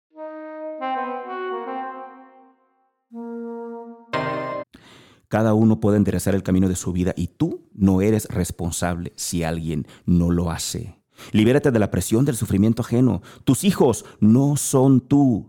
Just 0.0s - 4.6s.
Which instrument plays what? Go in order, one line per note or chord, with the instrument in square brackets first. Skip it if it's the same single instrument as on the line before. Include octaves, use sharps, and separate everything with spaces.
[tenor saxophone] D#4
C4
B3
F#4
A#3
C4
[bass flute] A#3
[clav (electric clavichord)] C3 D#3 D#4 [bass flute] D5 [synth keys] C6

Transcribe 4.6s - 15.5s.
Cada uno puede enderezar el camino de su vida y tú no eres responsable si alguien no lo hace. Libérate de la presión del sufrimiento ajeno. Tus hijos no son tú.